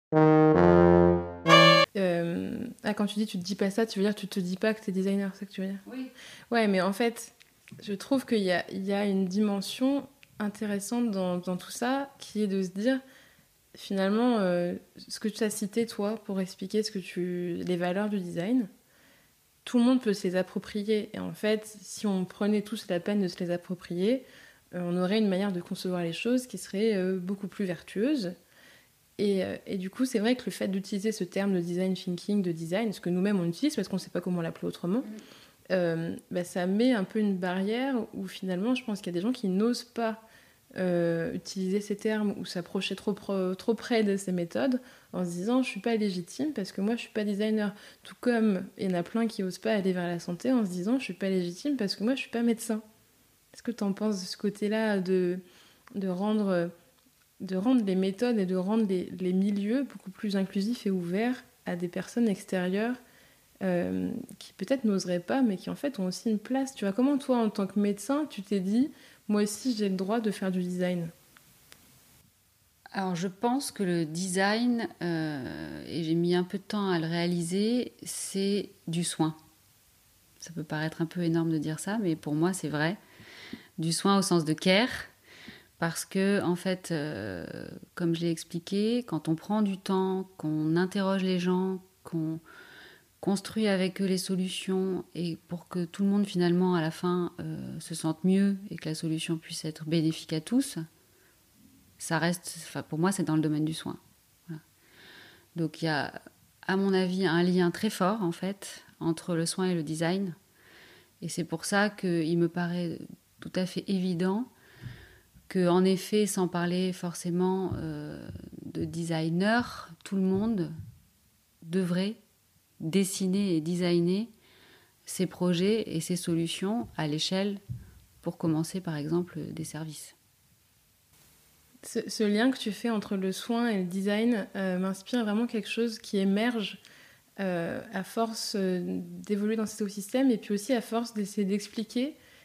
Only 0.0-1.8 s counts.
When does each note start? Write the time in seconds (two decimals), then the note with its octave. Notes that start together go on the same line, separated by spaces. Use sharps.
0.12 D#3
0.54 F2
1.46 E3 C#5 D5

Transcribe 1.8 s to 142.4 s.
Euh, ah, quand tu dis tu te dis pas ça, tu veux dire tu te dis pas que t'es designer, c'est ça que tu veux dire? Oui. Ouais, mais en fait, je trouve qu'il y a, une dimension intéressante dans, tout ça qui est de se dire finalement euh, ce que tu as cité toi pour expliquer ce que tu les valeurs du design tout le monde peut se les approprier et en fait si on prenait tous la peine de se les approprier euh, on aurait une manière de concevoir les choses qui serait euh, beaucoup plus vertueuse et, du coup c'est vrai que le fait d'utiliser ce terme de design thinking de design ce que nous-mêmes on utilise parce qu'on ne sait pas comment l'appeler autrement mm. Euh, bah, ça met un peu une barrière où finalement je pense qu'il y a des gens qui n'osent pas euh, utiliser ces termes ou s'approcher trop, trop près de ces méthodes en se disant je suis pas légitime parce que moi je suis pas designer. Tout comme il y en a plein qui osent pas aller vers la santé en se disant je suis pas légitime parce que moi je suis pas médecin. Est-ce que tu en penses de ce côté-là de, de, rendre, de rendre les méthodes et de rendre les, milieux beaucoup plus inclusifs et ouverts à des personnes extérieures euh, qui peut-être n'oseraient pas, mais qui en fait ont aussi une place. Tu vois, comment toi, en tant que médecin, tu t'es dit, moi aussi j'ai le droit de faire du design? Alors je pense que le design, euh, et j'ai mis un peu de temps à le réaliser, c'est du soin. Ça peut paraître un peu énorme de dire ça, mais pour moi c'est vrai. Du soin au sens de care, parce que en fait, euh, comme je l'ai expliqué, quand on prend du temps, qu'on interroge les gens, qu'on construit avec eux les solutions et pour que tout le monde finalement à la fin euh, se sente mieux et que la solution puisse être bénéfique à tous, ça reste, pour moi c'est dans le domaine du soin. Donc il y a à mon avis un lien très fort en fait entre le soin et le design et c'est pour ça qu'il me paraît tout à fait évident que en effet sans parler forcément euh, de designer, tout le monde devrait dessiner et designer ces projets et ces solutions à l'échelle pour commencer par exemple des services. Ce, lien que tu fais entre le soin et le design euh, m'inspire vraiment quelque chose qui émerge euh, à force d'évoluer dans cet écosystème et puis aussi à force d'essayer d'expliquer